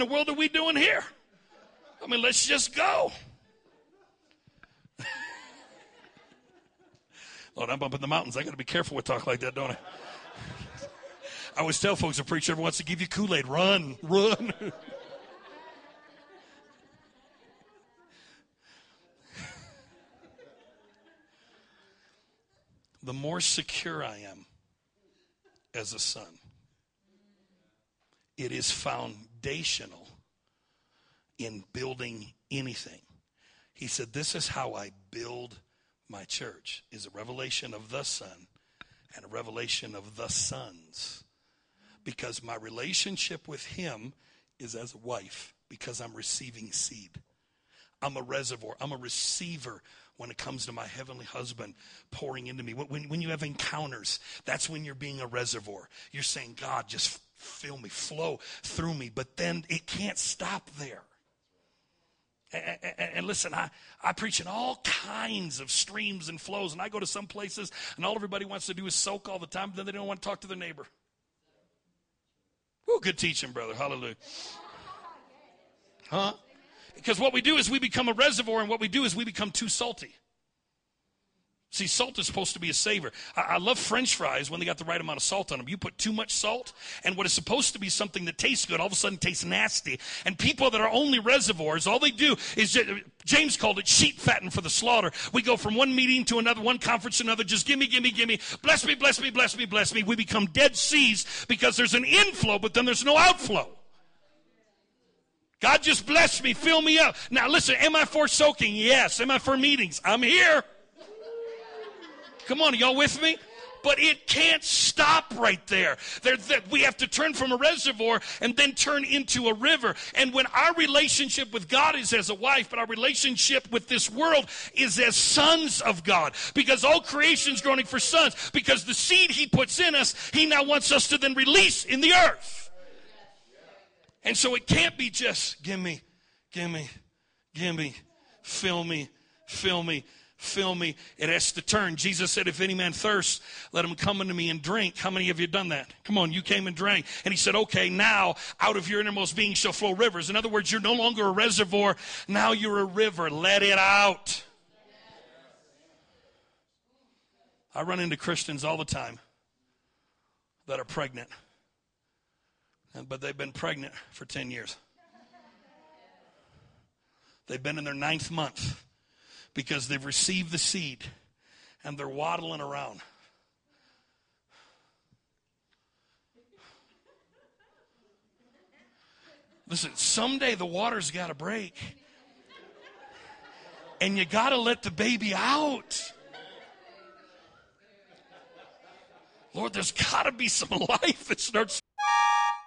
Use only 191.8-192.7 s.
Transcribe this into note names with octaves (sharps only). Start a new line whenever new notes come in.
G#5 A#5 D6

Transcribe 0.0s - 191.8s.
the world are we doing here? I mean, let's just go. Lord, I'm up in the mountains. I got to be careful with talk like that, don't I? I always tell folks a preacher ever wants to give you Kool Aid, run, run. the more secure I am as a son, it is foundational in building anything. He said, This is how I build my church, is a revelation of the Son and a revelation of the sons because my relationship with him is as a wife because I'm receiving seed. I'm a reservoir. I'm a receiver when it comes to my heavenly husband pouring into me. When, when you have encounters, that's when you're being a reservoir. You're saying, God, just fill me, flow through me. But then it can't stop there. And, and, and, listen, I, I preach in all kinds of streams and flows, and I go to some places, and all everybody wants to do is soak all the time, but then they don't want to talk to their neighbor. Good teaching, brother. Hallelujah. Huh? Because what we do is we become a reservoir, and what we do is we become too salty. See, salt is supposed to be a savor. I, I, love French fries when they got the right amount of salt on them. You put too much salt, and what is supposed to be something that tastes good all of a sudden tastes nasty. And people that are only reservoirs, all they do is just, James called it sheep fatting for the slaughter. We go from one meeting to another, one conference to another. Just gimme, gimme, gimme. Bless me, bless me, bless me, bless me. We become dead seas because there's an inflow, but then there's no outflow. God just bless me, fill me up. Now listen, am I for soaking? Yes. Am I for meetings? I'm here. Come on, y'all with me? but it can't stop right there. there we have to turn from a reservoir and then turn into a river. And when our relationship with God is as a wife, but our relationship with this world is as sons of God, because all creation is groaning for sons, because the seed He puts in us, He now wants us to then release in the earth. And so it can't be just give me, give me, give me, fill me, fill me fill me. It has to turn. Jesus said, if any man thirst, let him come unto me and drink. How many of you done that? Come on, you came and drank. And he said, okay, now out of your innermost being shall flow rivers. In other words, you're no longer a reservoir. Now you're a river. Let it out. I run into Christians all the time that are pregnant, but they've been pregnant for 10 years. They've been in their ninth month because they've received the seed and they're waddling around. Listen, someday the water's got to break. And you got to let the baby out. Lord, there's got to be some life that starts